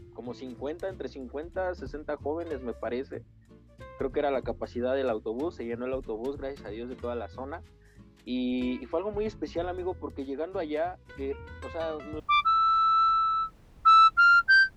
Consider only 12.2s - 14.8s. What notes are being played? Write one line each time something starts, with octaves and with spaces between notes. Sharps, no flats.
D6
E6
E6
F6
G6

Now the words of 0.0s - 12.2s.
como 50, entre 50, 60 jóvenes me parece. Creo que era la capacidad del autobús, se llenó el autobús, gracias a Dios, de toda la zona. Y, fue algo muy especial, amigo, porque llegando allá, o sea,